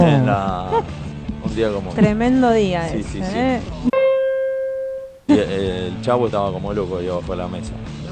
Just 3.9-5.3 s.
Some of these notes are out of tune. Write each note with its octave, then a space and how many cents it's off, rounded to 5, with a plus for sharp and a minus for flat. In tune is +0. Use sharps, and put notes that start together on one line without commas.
C5 +25